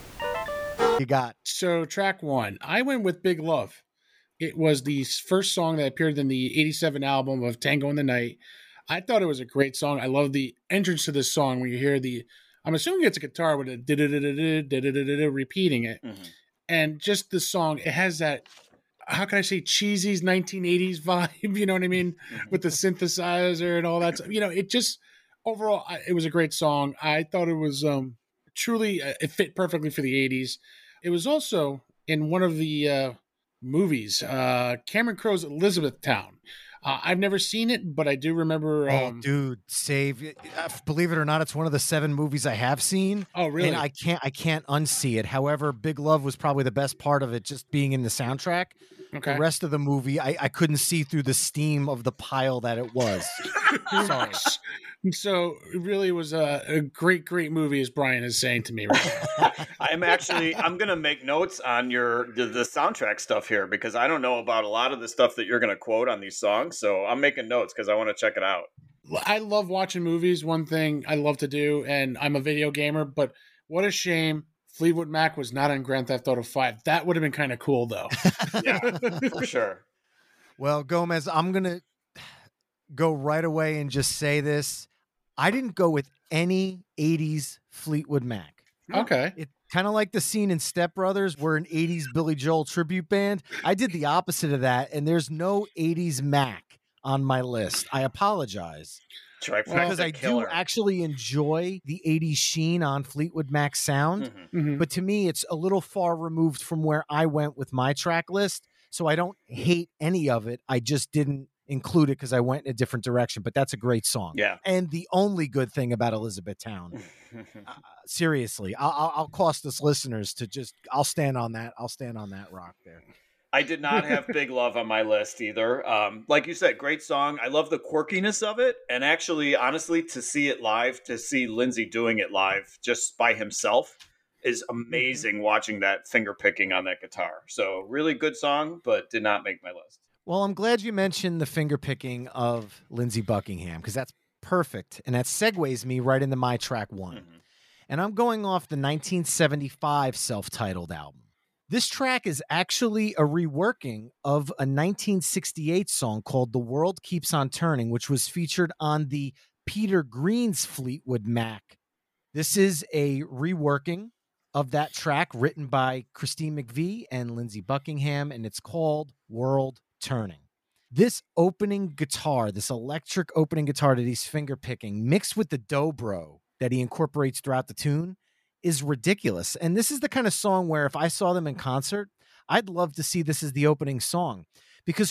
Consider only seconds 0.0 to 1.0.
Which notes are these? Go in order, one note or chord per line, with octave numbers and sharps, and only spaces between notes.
B4 D5 A#5
E5 A5 C6
D5 A6
A3 F#4 G#4 A#4 B4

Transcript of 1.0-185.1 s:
you got? So track one, I went with Big Love. It was the first song that appeared in the '87 album of Tango in the Night. I thought it was a great song. I love the entrance to this song when you hear the. I'm assuming it's a guitar with a repeating it, mm-hmm. and just the song. It has that how can I say, cheesy 1980s vibe, you know what I mean? Mhm. With the synthesizer and all that. stuff. You know, it just, overall, I- it was a great song. I thought it was um truly, uh, it fit perfectly for the 80s. It was also in one of the uh, movies, uh, Cameron Crowe's Elizabethtown. Uh, I've never seen it, but I do remember. oh, Um, dude, save! uh, Believe it or not, it's one of the seven movies I have seen, oh, really? and I can't, I can't unsee it. However, Big Love was probably the best part of it, just being in the soundtrack. okay. The rest of the movie, I, I couldn't see through the steam of the pile that it was. Sorry. So it really was a, a great, great movie, as Brian is saying to me right. I'm actually I'm gonna make notes on your the, the soundtrack stuff here because I don't know about a lot of the stuff that you're gonna quote on these songs. So I'm making notes because I want to check it out. I love watching movies. One thing I love to do, and I'm a video gamer. But what a shame Fleetwood Mac was not on Grand Theft Auto Five. That would have been kind of cool, though. Yeah, for sure. Well, Gomez, I'm going to go right away and just say this. I didn't go with any 80s Fleetwood Mac. okay. It kind of like the scene in Step Brothers where an 80s Billy Joel tribute band. I did the opposite of that, and there's no 80s Mac on my list. I apologize because I killer. do actually enjoy the 80s sheen on Fleetwood Mac sound. Mhm. Mhm. but to me it's a little far removed from where I went with my track list. So I don't hate any of it. I just didn't include it because I went in a different direction. But that's a great song. Yeah. And the only good thing about Elizabethtown, uh, seriously, I'll, I'll, cost us listeners to just. I'll stand on that. I'll stand on that rock there. I did not have Big Love on my list either. Um, like you said, great song. I love the quirkiness of it. And actually, honestly, to see it live, to see Lindsey doing it live just by himself is amazing watching that finger picking on that guitar. So, really good song, but did not make my list. Well, I'm glad you mentioned the finger picking of Lindsey Buckingham because that's perfect, and that segues me right into my track one. Mhm. and I'm going off the 1975 self titled album. This track is actually a reworking of a 1968 song called The World Keeps on Turning, which was featured on the Peter Green's Fleetwood Mac. This is a reworking of that track written by Christine McVie and Lindsey Buckingham, and it's called World Turning. This opening guitar, this electric opening guitar that he's finger picking, mixed with the dobro that he incorporates throughout the tune, is ridiculous. And this is the kind of song where if I saw them in concert, I'd love to see this as the opening song. Because